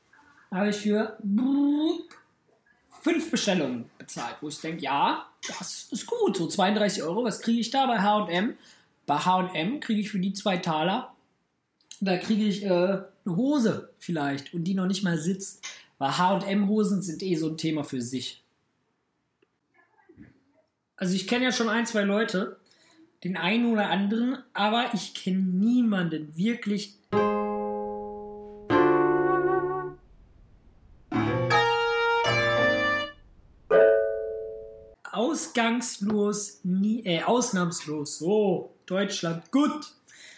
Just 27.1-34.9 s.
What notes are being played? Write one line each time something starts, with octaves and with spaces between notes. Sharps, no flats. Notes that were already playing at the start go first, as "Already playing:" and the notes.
G#3 C5
D3 D4 F4 F#4 C5
D2 A2 D3
B2 F3
A#4 G#5 D#6 G#6
G#1 A#2 D5 E5
G#2 A#3 C4
A4 C5 C#5 E5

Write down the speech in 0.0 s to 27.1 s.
habe ich für fünf Bestellungen bezahlt, wo ich denke, ja, das ist gut. So 32 Euro, was kriege ich da bei HM? Bei HM kriege ich für die zwei Taler, da kriege ich äh, eine Hose vielleicht und die noch nicht mal sitzt. Weil HM-Hosen sind eh so ein Thema für sich. Also ich kenne ja schon ein, zwei Leute, den einen oder anderen, aber ich kenne niemanden wirklich